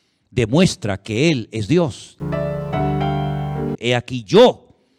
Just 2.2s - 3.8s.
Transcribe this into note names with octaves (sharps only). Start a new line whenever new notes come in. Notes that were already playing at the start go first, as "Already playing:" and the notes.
Already playing: D2 D3 F3 G#3
D5 E5
D2 D3 G3 E5 F#5
F5 G5
D3 G3 A#3